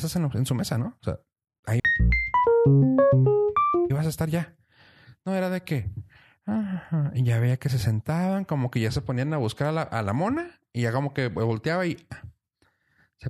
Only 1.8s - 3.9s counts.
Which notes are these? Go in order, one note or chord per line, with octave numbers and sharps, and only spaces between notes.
A#6
A#1
C7
B5
A#4
C#3
C4
C#5
C3
G#4
D6
F4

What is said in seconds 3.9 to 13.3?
vas a estar ya. No era de que, ajá, y ya veía que se sentaban, como que ya se ponían a buscar a la, a la mona y ya como que volteaba y se